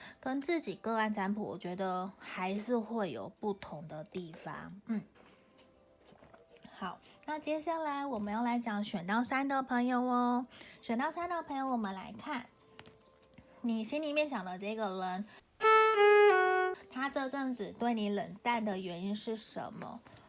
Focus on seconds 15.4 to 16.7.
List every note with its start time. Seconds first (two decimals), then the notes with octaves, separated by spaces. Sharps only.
15.62 A4
15.96 G#4
16.29 F#4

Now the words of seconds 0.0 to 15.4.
跟自己个案占卜，我觉得还是会有不同的地方。嗯，好，那接下来我们要来讲选到三的朋友哦，选到三的朋友，我们来看。你心里面想的这个人，